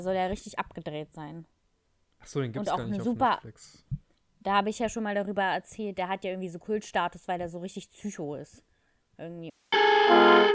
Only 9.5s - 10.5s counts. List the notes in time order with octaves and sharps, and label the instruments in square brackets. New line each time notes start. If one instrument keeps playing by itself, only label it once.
[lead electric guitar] G#4 A4
[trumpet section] G#3 B3 F4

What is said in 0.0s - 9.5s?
soll ja richtig abgedreht sein. Ach so, den gibt es gar nicht auf super, Netflix. Da habe ich ja schon mal darüber erzählt, der hat ja irgendwie so Kultstatus, weil der so richtig Psycho ist. Irgendwie.